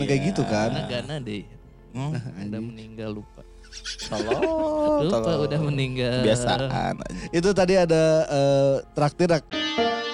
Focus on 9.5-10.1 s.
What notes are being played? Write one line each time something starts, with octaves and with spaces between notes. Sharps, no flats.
D4 D#4
A#3